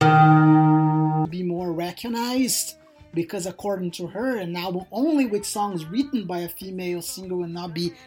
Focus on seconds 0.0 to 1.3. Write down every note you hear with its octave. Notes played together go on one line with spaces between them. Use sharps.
D#3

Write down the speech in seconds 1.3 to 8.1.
be more recognized, because according to her, an album only with songs written by a female singer will not be